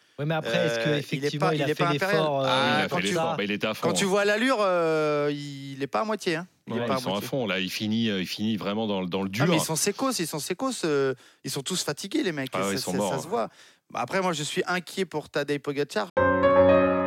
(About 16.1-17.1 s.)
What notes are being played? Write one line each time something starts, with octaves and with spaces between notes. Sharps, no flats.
F#2 C5
C#5
F#2
D#5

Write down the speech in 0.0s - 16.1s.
Oui, mais après, est-ce Euh, il est qu'effectivement, pas- il, a il est fait l'effort euh, Ah, il a quand fait tu l'effort. vois- il était à fond. Quand tu vois l'allure, euh, il est pas à moitié. Hein. Il est Ouais, pas à ils sont à fond là. Il finit, euh, il finit vraiment dans, le- dans le Ah, dur. mais ils sont sécos, ils sont sécos, euh, ils sont tous fatigués les mecs. Ah ouais, ça, ils sont ça- morts, ça hein. se voit. Bah, Après, moi, je suis inquiet pour Tadej Pogacar.